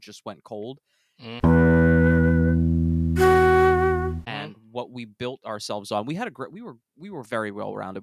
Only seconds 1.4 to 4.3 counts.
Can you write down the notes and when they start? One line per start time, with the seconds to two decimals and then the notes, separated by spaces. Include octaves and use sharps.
1.44 E2 B4
3.18 F#4